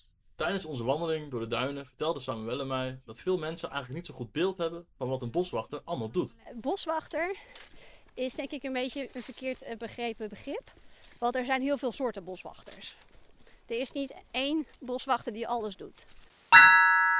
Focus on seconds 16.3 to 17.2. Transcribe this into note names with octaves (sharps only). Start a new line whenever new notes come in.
A#5 E6 F#6 G#6 A6 B6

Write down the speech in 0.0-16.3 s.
Tijdens onze wandeling door de duinen vertelde Samuelle mij dat veel mensen eigenlijk niet zo goed beeld hebben van wat een boswachter allemaal doet. Boswachter is denk ik een beetje een verkeerd eh, begrepen begrip. Want er zijn heel veel soorten boswachters. Er is niet één boswachter die alles doet.